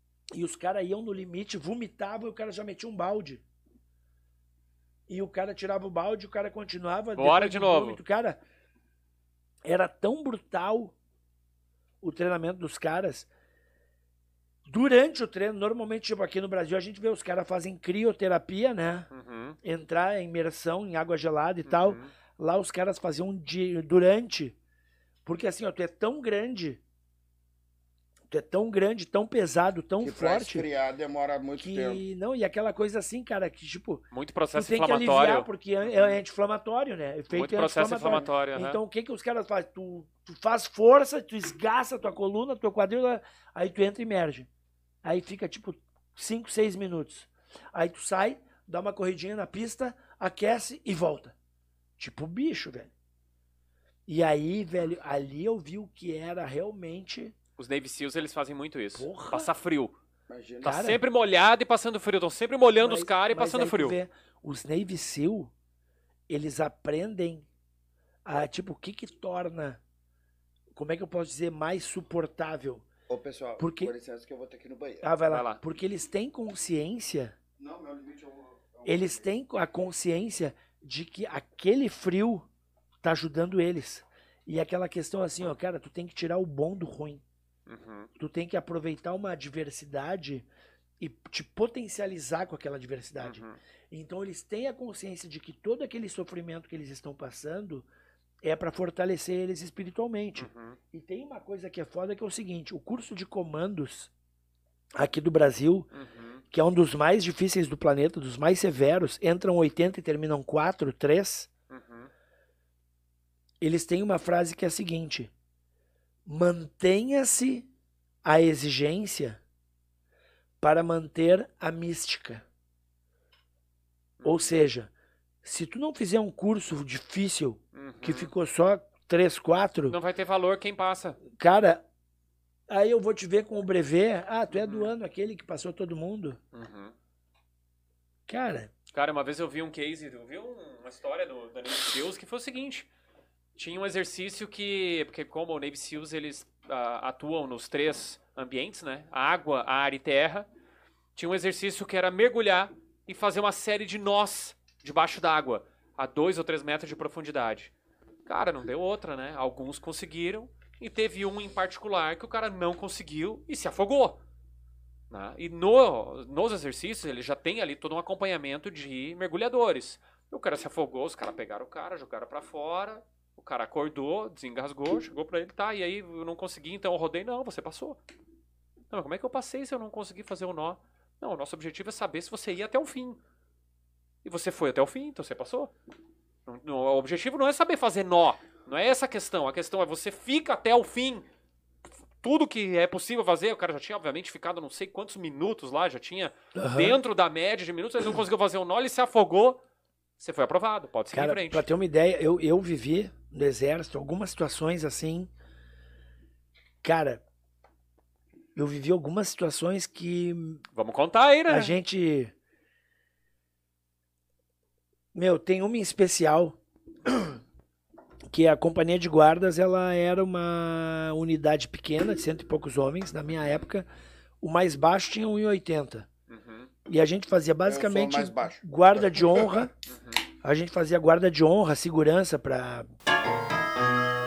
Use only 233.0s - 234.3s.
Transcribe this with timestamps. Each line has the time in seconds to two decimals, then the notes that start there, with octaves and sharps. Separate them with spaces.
233.07 A3 F4 C#5 D5
233.24 A#2 D3 A#4 C7
233.50 E4 D#5
233.76 B2 C#6 D#6 G#6
233.97 E6